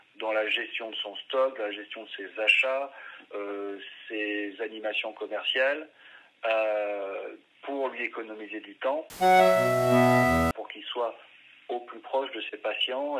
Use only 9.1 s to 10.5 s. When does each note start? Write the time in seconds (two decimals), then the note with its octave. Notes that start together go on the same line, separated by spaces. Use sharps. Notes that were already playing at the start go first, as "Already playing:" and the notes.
9.21 F#3 F#5
9.39 E5
9.56 B2
9.91 B3
10.26 E2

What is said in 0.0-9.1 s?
dans la gestion de son stock, la gestion de ses achats, euh, ses animations commerciales, euh, pour lui économiser du temps,